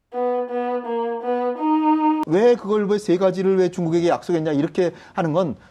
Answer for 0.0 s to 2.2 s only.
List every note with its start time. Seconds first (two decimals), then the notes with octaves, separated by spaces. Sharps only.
0.13 B3
0.50 B3
0.86 A#3
1.23 B3
1.59 D#4